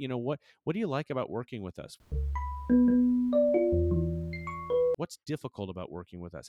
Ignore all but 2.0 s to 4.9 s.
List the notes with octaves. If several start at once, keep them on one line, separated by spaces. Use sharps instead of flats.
C#2
B5
B3
B3
D5
F4
E2
E3
C7
C#6
B4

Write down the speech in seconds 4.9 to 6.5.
What's difficult about working with us?